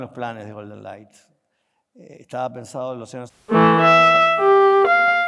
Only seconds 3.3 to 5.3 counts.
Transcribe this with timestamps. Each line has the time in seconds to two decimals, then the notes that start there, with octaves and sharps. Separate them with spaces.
3.50 E3 A3
3.81 E5
4.39 G4
4.88 F5